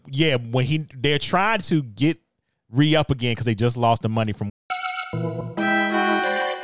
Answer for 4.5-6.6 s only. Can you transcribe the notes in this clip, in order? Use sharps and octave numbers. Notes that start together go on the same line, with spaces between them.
F#5 E6 F6
A#2 E3
G#3 E4 E5 G5
F#4 G5
C5 D5 B5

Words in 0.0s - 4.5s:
yeah, when he they're trying to get re up again because they just lost the money from